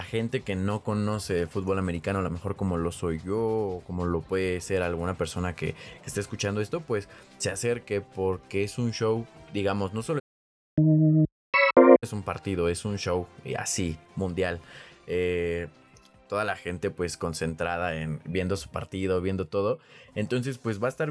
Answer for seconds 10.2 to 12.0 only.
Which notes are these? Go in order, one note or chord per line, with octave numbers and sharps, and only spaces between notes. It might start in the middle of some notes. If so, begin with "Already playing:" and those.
D#3
C#5 B5 C#6 E6
C4 F4 A#4 C5 D5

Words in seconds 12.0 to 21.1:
es un partido, es un show así, mundial. Eh, toda la gente pues concentrada en viendo su partido, viendo todo. Entonces pues va a estar